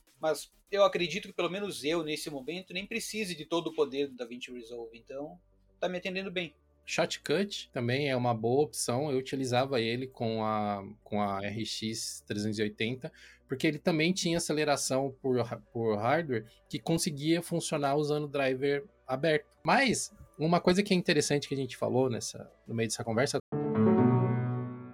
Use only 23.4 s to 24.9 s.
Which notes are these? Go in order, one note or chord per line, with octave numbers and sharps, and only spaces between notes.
D3
A3
A2
F#3
B2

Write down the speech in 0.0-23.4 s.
mas eu acredito que pelo menos eu, nesse momento, nem precise de todo o poder do DaVinci Resolve. Então, tá me atendendo bem. Shotcut também é uma boa opção. Eu utilizava ele com a, com a RX 380, porque ele também tinha aceleração por, por hardware que conseguia funcionar usando o driver aberto. Mas uma coisa que é interessante que a gente falou nessa, no meio dessa conversa